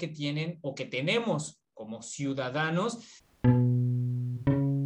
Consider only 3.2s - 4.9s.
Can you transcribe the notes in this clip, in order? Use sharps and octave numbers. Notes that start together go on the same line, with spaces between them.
B2
C#3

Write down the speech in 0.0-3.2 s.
que tienen o que tenemos como ciudadanos